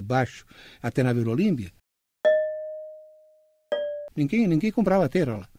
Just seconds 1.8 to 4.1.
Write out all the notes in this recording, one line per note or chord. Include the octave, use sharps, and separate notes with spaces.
D#5
D5